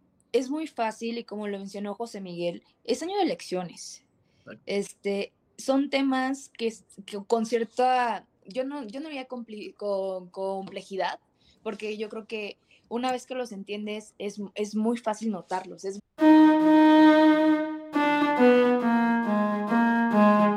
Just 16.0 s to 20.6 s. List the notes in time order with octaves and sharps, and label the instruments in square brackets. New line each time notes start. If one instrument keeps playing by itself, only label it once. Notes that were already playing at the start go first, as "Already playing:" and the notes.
[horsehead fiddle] D#4
D#4
D4
B3
A#3
G#3
A#3
G#3